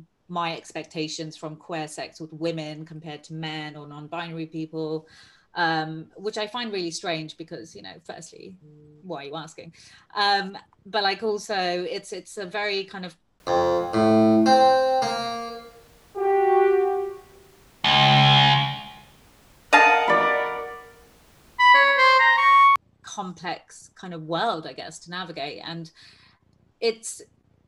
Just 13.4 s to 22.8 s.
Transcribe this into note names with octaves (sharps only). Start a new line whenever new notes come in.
F2
A2
C4
A#3
F#4 G4
C#2
A#4 D#5 F5 F#5 A5
D5 B5
B5
C#5
C5
A#5
C#6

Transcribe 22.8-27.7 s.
complex kind of world, I guess, to navigate, and it's